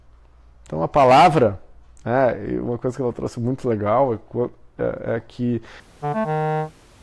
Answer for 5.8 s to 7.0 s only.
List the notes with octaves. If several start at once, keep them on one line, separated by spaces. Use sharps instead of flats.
D3
A3
D#3